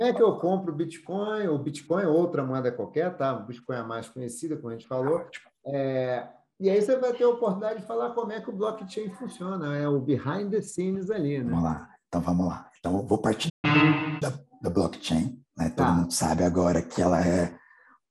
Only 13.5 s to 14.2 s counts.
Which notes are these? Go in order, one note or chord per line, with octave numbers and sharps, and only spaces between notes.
D3
D#3